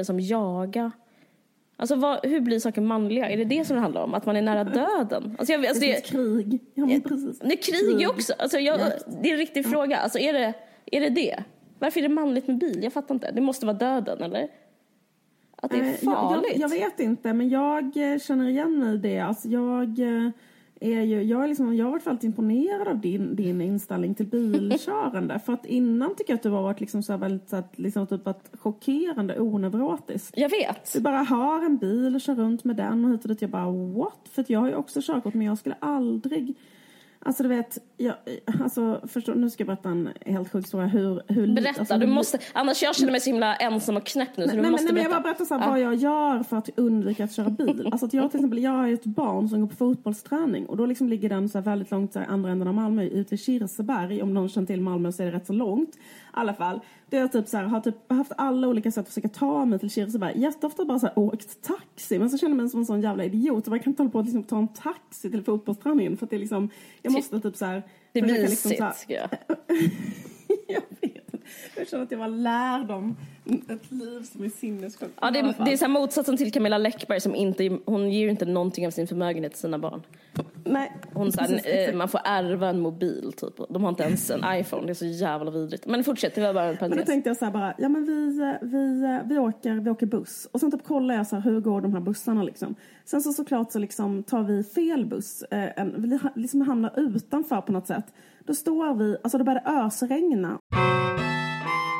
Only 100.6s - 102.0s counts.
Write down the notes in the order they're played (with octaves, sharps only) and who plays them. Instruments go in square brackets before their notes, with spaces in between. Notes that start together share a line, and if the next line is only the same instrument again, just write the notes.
[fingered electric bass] A2 C3 G3 [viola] F#3 C5
[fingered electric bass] D#3 B3 [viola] E5 A5
[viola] E3 C6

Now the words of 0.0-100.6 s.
som jaga. Alltså vad, hur blir saker manliga? Är det det som det handlar om? Att man är nära döden? Alltså jag, alltså det är krig. Ja, men precis. Det är krig, krig. också. Alltså jag, det är en riktig ja. fråga. Alltså är det, är det det? Varför är det manligt med bil? Jag fattar inte. Det måste vara döden, eller? Att det är farligt? Jag, jag, jag vet inte, men jag eh, känner igen mig i det. Alltså jag eh, är ju, jag, är liksom, jag har varit väldigt imponerad av din, din inställning till bilkörande. för att innan tycker jag att du har varit liksom så väldigt så att, liksom typ att chockerande oneurotisk. Jag vet. Du bara har en bil och kör runt med den och hit och dit. Jag bara what? För jag har ju också körkort men jag skulle aldrig Alltså du vet, jag, alltså, förstå, nu ska jag berätta en helt sjuk historia. Hur, hur, Berätta, alltså, du måste, annars jag känner mig så himla ensam och knäpp nu så Nej, du nej, nej, men jag bara berättar så här, vad jag gör för att undvika att köra bil. Alltså att jag till exempel, jag har ett barn som går på fotbollsträning och då liksom ligger den så här väldigt långt så här, andra änden av Malmö, ute i Kirseberg. Om någon känner till Malmö så är det rätt så långt. I alla fall. Det jag typ så här, har typ haft alla olika sätt att försöka ta mig till Kirseberg. Jätteofta bara så här, åkt taxi. Men så känner jag mig som en sån jävla idiot. Så jag kan inte hålla på att liksom, ta en taxi till fotbollsträningen. För att det är liksom, jag måste typ så här. Det försöka mysigt. så här- jag. jag vet. Jag känner att jag var lärd om ett liv som är sinnessjukt. Ja, det, är, det är så motsatsen till Camilla Läckberg som inte, hon ger ju inte någonting av sin förmögenhet till sina barn. Nej, Hon här, eh, man får ärva en mobil typ. De har inte ens en iPhone, det är så jävla vidrigt. Men fortsätt, det var bara en Men då parentes. tänkte jag så här bara, ja men vi, vi, vi, åker, vi åker buss. Och sen typ kollar jag så här, hur går de här bussarna liksom. Sen så såklart så liksom tar vi fel buss. Eh, en, vi liksom hamnar utanför på något sätt. Då står vi, alltså det började ösregna